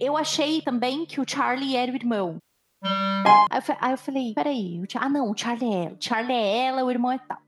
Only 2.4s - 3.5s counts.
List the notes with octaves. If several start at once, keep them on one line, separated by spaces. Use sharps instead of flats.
G3
G#5 C6